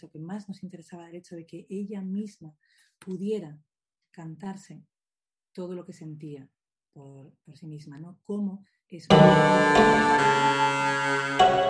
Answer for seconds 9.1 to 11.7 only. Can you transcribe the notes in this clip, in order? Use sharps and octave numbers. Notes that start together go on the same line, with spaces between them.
F#2 D3 D#3 A4 B4 D#5 A5
A3 F4
C#3
F#4 C#5 E5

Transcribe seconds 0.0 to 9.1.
o que más nos interesaba el hecho de que ella misma pudiera cantarse todo lo que sentía por, por sí misma, ¿no? Cómo es